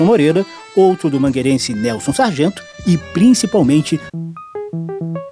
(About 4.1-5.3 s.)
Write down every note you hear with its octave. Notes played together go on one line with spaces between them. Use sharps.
E3
D#6
G#4
E3
G4
E3
C#5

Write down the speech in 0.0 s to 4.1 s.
Moreira, outro do mangueirense Nelson Sargento e principalmente